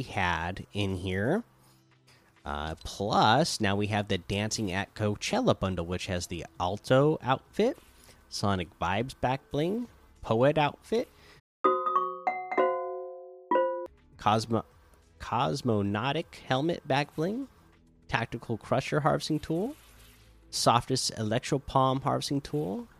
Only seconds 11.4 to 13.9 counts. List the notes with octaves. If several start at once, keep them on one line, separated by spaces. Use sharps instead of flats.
F#4 C5 D#6
D#6
C#6
F#5
F#5
F#4 C5 F5
F4 C5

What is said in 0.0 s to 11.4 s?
had in here. Uh, plus, now we have the Dancing at Coachella bundle, which has the Alto outfit, Sonic Vibes back bling, Poet outfit,